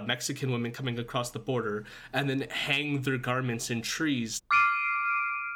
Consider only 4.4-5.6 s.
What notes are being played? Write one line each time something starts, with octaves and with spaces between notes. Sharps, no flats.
D6 F6 C7 D7 D#7